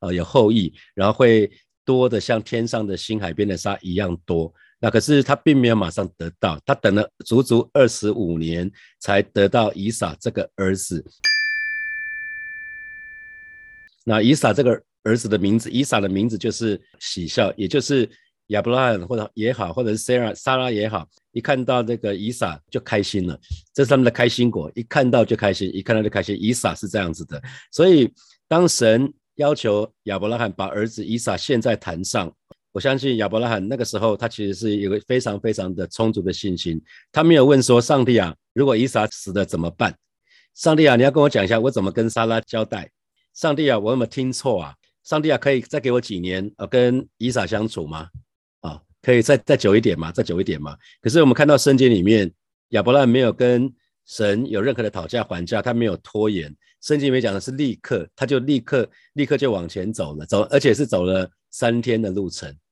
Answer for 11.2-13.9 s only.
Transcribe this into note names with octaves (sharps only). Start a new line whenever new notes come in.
A6 D7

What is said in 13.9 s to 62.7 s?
那以撒这个儿子的名字，以撒的名字就是喜笑，也就是 亚伯拉罕或者也好，或者是 Sarah 莎拉也好，一看到这个以撒就开心了，这是他们的开心果，一看到就开心，一看到就开心。以撒是这样子的，所以当神要求亚伯拉罕把儿子以撒献在坛上。我相信亚伯拉罕那个时候，他其实是有个非常非常的充足的信心。他没有问说：“上帝啊，如果以撒死了怎么办？”上帝啊，你要跟我讲一下，我怎么跟莎拉交代？上帝啊，我有没有听错啊？上帝啊，可以再给我几年呃，跟以撒相处吗？啊，可以再再久一点吗？再久一点吗？可是我们看到圣经里面，亚伯拉罕没有跟神有任何的讨价还价，他没有拖延。圣经里面讲的是立刻，他就立刻立刻就往前走了，走而且是走了三天的路程。